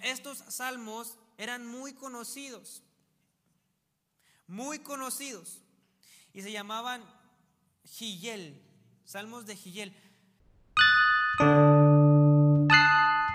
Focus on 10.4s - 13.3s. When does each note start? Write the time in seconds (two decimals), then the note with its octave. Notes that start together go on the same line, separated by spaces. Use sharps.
10.77 D#6 F#6 A6
11.38 D3 D4 D#6
12.70 A5 D#6 F#6 C7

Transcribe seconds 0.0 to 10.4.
Estos salmos eran muy conocidos, muy conocidos, y se llamaban Gillel, salmos de Gillel.